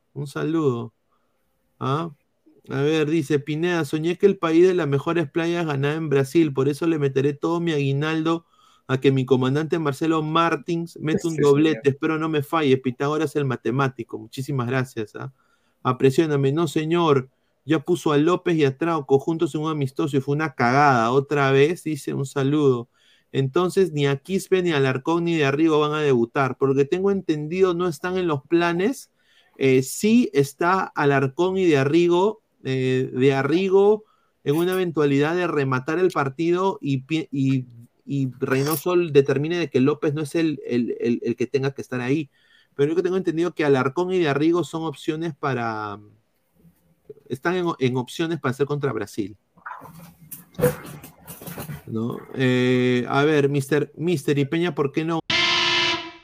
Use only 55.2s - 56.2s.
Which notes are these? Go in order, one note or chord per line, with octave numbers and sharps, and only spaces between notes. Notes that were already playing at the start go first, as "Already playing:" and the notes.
E4 F4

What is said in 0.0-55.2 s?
Un saludo. ¿Ah? A ver, dice Pineda, soñé que el país de las mejores playas ganaba en Brasil, por eso le meteré todo mi aguinaldo a que mi comandante Marcelo Martins mete un Sí, doblete. señor. Espero no me falle. Pitágoras el matemático. Muchísimas gracias. ¿ah? Apresióname. No, señor. Ya puso a López y a Trauco juntos en un amistoso y fue una cagada. Otra vez, dice un saludo. Entonces, ni a Quispe, ni a Alarcón, ni de Arrigo van a debutar. Por lo que tengo entendido, no están en los planes. Eh, sí está Alarcón y de Arrigo. eh, de Arrigo en una eventualidad de rematar el partido y, y, y Reynoso determine de que López no es el, el- el- que tenga que estar ahí. Pero yo que tengo entendido que Alarcón y de Arrigo son opciones para. Están en, en opciones para hacer contra Brasil. ¿No? Eh, a ver, Mister, Mister y Peña, ¿por qué no?